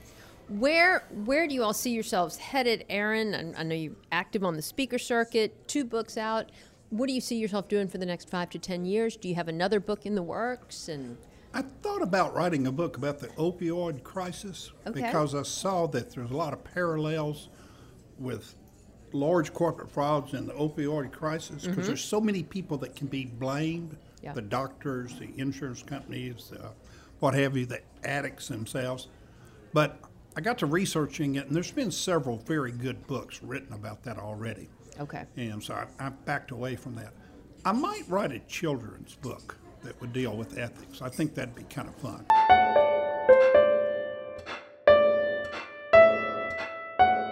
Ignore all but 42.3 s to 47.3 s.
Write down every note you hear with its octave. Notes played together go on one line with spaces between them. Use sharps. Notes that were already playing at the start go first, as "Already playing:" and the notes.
Already playing: A5
F#5
D5
C5
D5
D5
E5
F#5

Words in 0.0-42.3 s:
Where where do you all see yourselves headed, Aaron? I, I know you're active on the speaker circuit, two books out. What do you see yourself doing for the next five to ten years? Do you have another book in the works? And I thought about writing a book about the opioid crisis Okay. because I saw that there's a lot of parallels with large corporate frauds and the opioid crisis because there's so many people that can be blamed Yeah. The doctors, the insurance companies, uh, what have you, the addicts themselves. But I got to researching it, and there's been several very good books written about that already. Okay. And so I, I backed away from that. I might write a children's book that would deal with ethics. I think that'd be kind of fun.